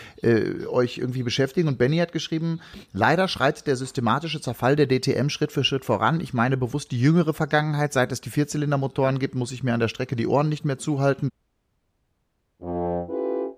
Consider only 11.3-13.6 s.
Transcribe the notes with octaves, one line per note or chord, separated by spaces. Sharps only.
F2
C#4 E4 F4 G4 A4 B4